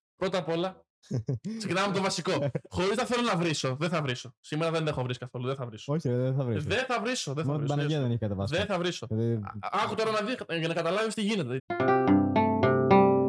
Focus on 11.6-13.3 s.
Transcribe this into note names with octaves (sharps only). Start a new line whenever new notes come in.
F4
C3
G4
G2
A3
C3
G3